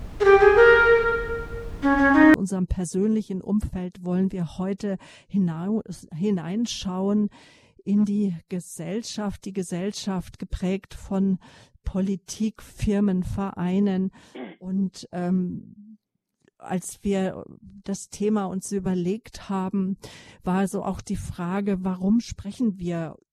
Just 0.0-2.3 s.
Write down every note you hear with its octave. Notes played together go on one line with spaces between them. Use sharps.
G#4
G4
G#4
A#4
C#4
C#4
D#4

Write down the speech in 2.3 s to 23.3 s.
unserem persönlichen Umfeld, wollen wir heute hineinschauen in die Gesellschaft, die Gesellschaft geprägt von Politik, Firmen, Vereinen. Und ähm, als wir das Thema uns überlegt haben, war so auch die Frage, warum sprechen wir